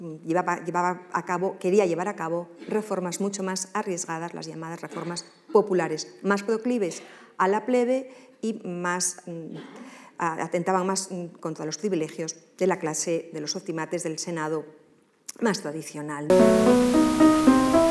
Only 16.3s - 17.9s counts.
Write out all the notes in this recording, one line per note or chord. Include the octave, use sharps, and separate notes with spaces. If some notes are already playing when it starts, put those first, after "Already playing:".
Already playing: F#3 B3
A3
B3
D#4
D#4
C4
E4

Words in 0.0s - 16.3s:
llevaba, a cabo, quería llevar a cabo reformas mucho más arriesgadas, las llamadas reformas populares, más proclives a la plebe y más mm, atentaban más mm, contra los privilegios de la clase de los optimates del Senado más tradicional.